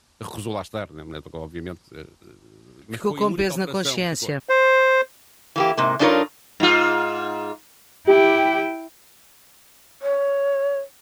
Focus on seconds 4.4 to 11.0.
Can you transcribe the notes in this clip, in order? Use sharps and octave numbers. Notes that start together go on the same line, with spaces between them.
C5
E3 A#3 G4
G#2 C3 A#3
G2 D4 D#4 F4 A#4 C#5
G#2 F4
E4 G4 G5
C#5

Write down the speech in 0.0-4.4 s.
recusou lá estar, né? obviamente. Ficou com peso na consciência.